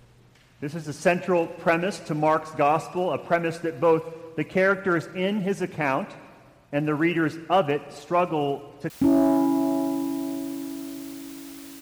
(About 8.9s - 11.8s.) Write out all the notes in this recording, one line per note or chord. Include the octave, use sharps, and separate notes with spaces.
C#4 E4